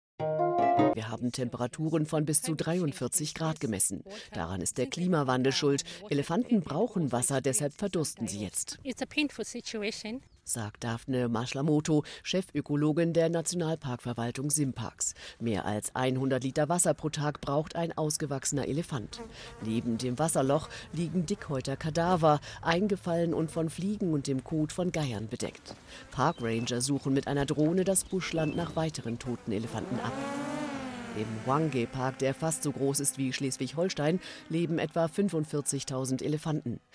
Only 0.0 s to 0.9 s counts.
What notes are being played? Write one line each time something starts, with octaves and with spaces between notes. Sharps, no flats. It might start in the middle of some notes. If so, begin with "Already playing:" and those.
D#3
F4
C#4 D5 E5
C#3 D#4 C#5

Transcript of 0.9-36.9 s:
Wir haben Temperaturen von bis zu 43 Grad gemessen. Daran ist der Klimawandel schuld. Elefanten brauchen Wasser, deshalb verdursten sie jetzt. It's a painful situation sagt Daphne Maschlamoto, Chefökologin der Nationalparkverwaltung Simparks. Mehr als 100 Liter Wasser pro Tag braucht ein ausgewachsener Elefant. Neben dem Wasserloch liegen Dickhäuter Kadaver, eingefallen und von Fliegen und dem Kot von Geiern bedeckt. Parkranger suchen mit einer Drohne das Buschland nach weiteren toten Elefanten ab. Im Hwange-Park, der fast so groß ist wie Schleswig-Holstein, leben etwa 45.000 Elefanten.